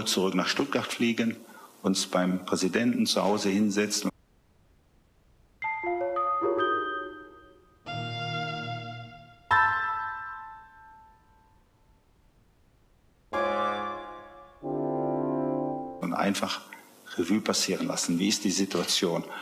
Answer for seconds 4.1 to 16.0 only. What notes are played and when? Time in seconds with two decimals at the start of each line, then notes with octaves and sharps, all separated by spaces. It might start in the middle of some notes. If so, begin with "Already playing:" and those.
5.62 A5 C7
5.83 F4 F5
6.01 C#5
6.16 D#6
6.41 E4 F4 G4 G#4 A#4 C#5
6.57 D#4 F#4 D#6 G6 G7
7.87 A#2 D#3 F5
9.51 A5 B5 C6 E6 G6 A6
13.33 G#2 F4 C#5 G#5 C6 D6
14.62 D3 C4 D4 E4 F4 G4